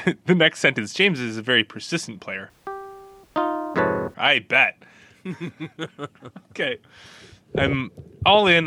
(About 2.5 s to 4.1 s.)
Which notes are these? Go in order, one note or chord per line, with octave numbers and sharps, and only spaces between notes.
G4
D#4 F4
F2 G#2 C3 B4 C#5 A5